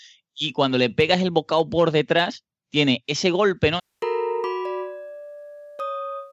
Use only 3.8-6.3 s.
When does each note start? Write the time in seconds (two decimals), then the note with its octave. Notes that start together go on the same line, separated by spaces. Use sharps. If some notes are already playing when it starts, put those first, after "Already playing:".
4.02 F#4 A4 A#4 A#5 B5
4.44 F#4 B5 D6
4.65 D5
5.79 C#5 D#6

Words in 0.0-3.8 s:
Y cuando le pegas el bocado por detrás, tiene ese golpe, ¿no?